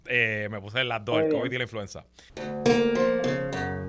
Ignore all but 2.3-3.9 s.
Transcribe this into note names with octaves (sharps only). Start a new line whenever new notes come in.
D2
A#3
F3
C#3
F#2